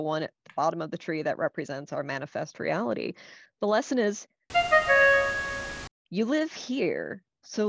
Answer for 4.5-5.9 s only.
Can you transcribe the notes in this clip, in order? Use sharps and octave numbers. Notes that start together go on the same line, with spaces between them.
F5
D#5
C#5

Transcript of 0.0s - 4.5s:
one at the bottom of the tree that represents our manifest reality, the lesson is